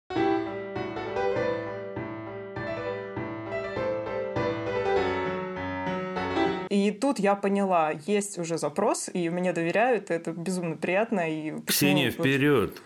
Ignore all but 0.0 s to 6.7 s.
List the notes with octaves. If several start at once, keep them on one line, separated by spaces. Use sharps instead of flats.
F#4
A2 E4 G4
G3
A2 F#4
F#4 A4
G3
G4 B4
C5
A2 B4 D5
G3
A2
G3
A2 D5
E5
B4 D5
G3
A2
G3
E5
D5
A2 A4 C5
G3 A4 C5
A2 B4 D5
G3 B4
A4
G4 B4
F#2 F#4 A4
F#3
F#2
F#3
F#2 F#4 A4
F#4
E4 G4
F#3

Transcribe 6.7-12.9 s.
И тут я поняла, есть уже запрос, и мне доверяют, это безумно приятно. И Ксения, вперед!